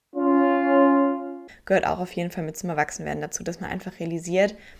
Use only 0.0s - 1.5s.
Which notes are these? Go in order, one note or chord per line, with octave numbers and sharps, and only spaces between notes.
C#4 F4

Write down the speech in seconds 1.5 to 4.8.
gehört auch auf jeden Fall mit zum Erwachsenwerden dazu, dass man einfach realisiert,